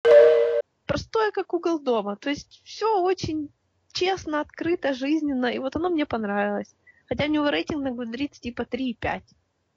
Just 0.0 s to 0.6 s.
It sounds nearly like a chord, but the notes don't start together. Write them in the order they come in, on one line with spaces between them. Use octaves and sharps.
A#4 D#5 D5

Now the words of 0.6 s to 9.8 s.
простое, как угол дома. То есть все очень честно, открыто, жизненно, и вот оно мне понравилось. Хотя у него рейтинг на Goodreads типа 3,5.